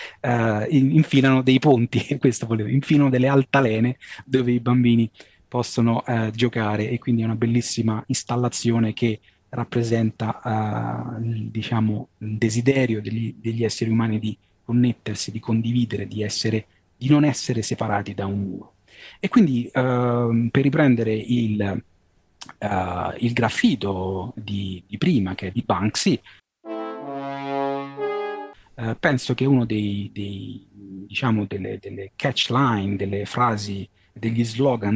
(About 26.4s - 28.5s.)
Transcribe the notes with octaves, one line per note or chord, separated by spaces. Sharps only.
A3 C4 E4
C#3
G#3 D4 G4 G#4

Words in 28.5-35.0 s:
uh, penso che uno dei, dei diciamo, delle, delle catch line, delle frasi, degli slogan